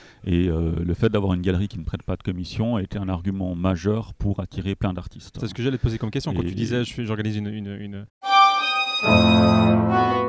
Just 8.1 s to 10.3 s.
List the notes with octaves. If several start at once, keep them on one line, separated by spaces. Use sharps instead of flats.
G5 D6
D#6
F2 A2 A3
B3 F#4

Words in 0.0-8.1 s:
Et le fait d'avoir une galerie qui ne prête pas de commission a été un argument majeur pour attirer plein d'artistes. C'est ce que j'allais te poser comme question. Quand tu disais, j'organise une,